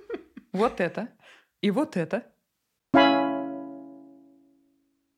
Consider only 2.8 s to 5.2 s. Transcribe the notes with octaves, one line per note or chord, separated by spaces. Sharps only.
C#4 E4 F5 G#5 B5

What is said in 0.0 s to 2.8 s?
вот это и вот это